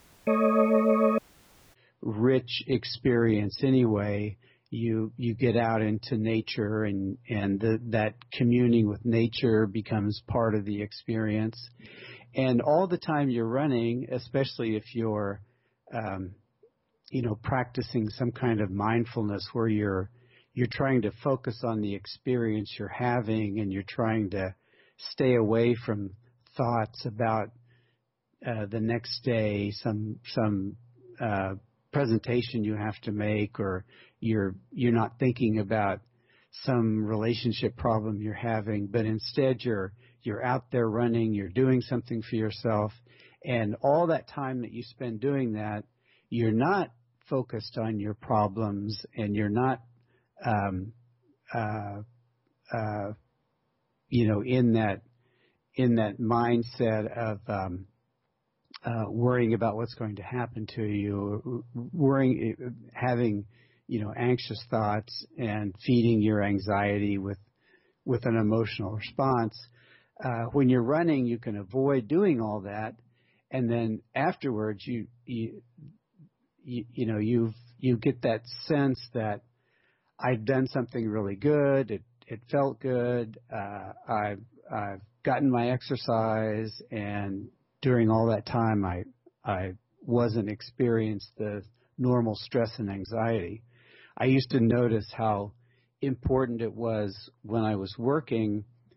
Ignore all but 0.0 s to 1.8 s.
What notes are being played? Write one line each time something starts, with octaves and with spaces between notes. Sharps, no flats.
A3 C#5 D#5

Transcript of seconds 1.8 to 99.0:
rich experience anyway. You you get out into nature and and the, that communing with nature becomes part of the experience. And all the time you're running, especially if you're um, you know practicing some kind of mindfulness where you're you're trying to focus on the experience you're having and you're trying to stay away from thoughts about uh, the next day some some uh, presentation you have to make, or you're you're not thinking about some relationship problem you're having, but instead you're you're out there running, you're doing something for yourself, and all that time that you spend doing that, you're not focused on your problems, and you're not, um, uh, uh, you know, in that in that mindset of um, uh, worrying about what's going to happen to you, worrying, having, you know, anxious thoughts and feeding your anxiety with, with an emotional response. Uh, when you're running, you can avoid doing all that, and then afterwards, you, you, you, you know, you you get that sense that I've done something really good. It it felt good. Uh, I've I've gotten my exercise, and during all that time, I I wasn't experienced the normal stress and anxiety. I used to notice how important it was when I was working